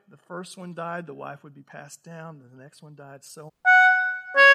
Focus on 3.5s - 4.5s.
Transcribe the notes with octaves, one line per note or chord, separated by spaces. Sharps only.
F#5
C#5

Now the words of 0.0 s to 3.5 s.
The first one died, the wife would be passed down, the next one died, so